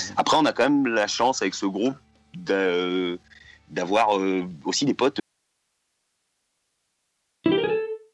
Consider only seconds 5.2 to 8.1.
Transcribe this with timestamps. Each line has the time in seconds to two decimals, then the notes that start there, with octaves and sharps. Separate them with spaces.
7.46 E4
7.52 G4
7.58 A#4
7.64 G#4
7.70 A4